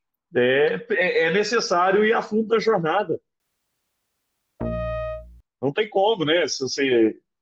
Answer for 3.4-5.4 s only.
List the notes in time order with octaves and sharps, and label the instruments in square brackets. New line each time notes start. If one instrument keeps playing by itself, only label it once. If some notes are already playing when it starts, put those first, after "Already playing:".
[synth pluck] A#1 [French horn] D#5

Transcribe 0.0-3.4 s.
é, é, é necessário ir a fundo da jornada.